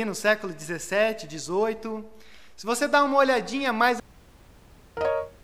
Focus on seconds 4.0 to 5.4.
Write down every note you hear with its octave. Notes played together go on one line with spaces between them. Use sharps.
A#4 C#5 D#5